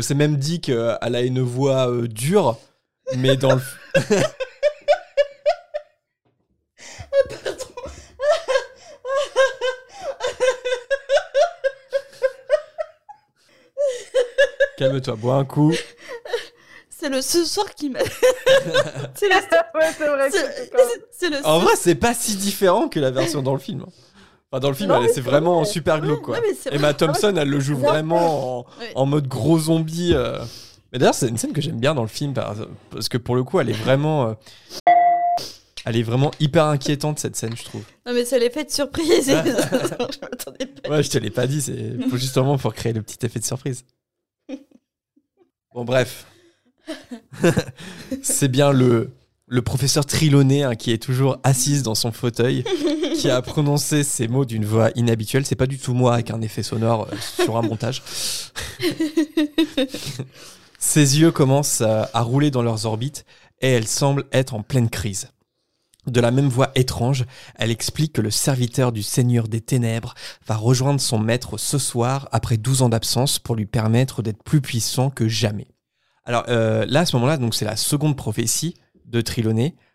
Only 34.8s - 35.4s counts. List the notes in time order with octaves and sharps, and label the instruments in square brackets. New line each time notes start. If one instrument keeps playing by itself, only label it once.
[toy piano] F5